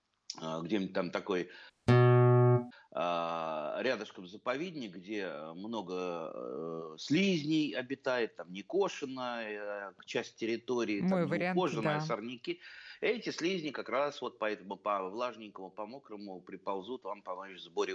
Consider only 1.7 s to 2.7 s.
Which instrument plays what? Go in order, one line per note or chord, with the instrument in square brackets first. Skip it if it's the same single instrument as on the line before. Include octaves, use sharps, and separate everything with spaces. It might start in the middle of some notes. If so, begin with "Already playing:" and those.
[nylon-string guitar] B2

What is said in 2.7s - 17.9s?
рядышком заповедник, где много э, слизней обитает, там некошенная э, часть территории, Мой там вариант, да. сорняки. Эти слизни как раз вот поэтому по влажненькому, по мокрому приползут вам помочь в сборе